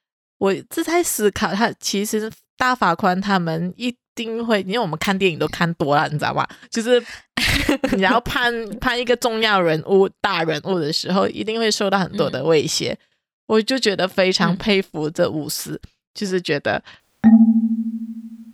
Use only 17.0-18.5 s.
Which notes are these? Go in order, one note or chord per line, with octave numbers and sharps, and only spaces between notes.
A3 A#3